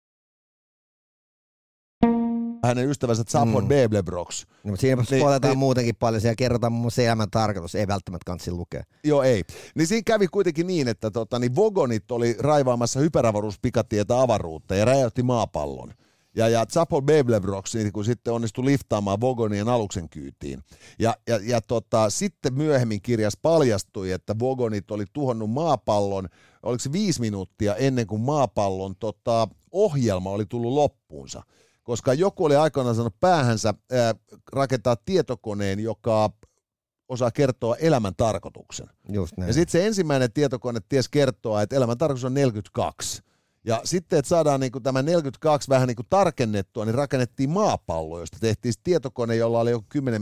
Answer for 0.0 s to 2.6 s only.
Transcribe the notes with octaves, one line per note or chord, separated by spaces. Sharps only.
A#3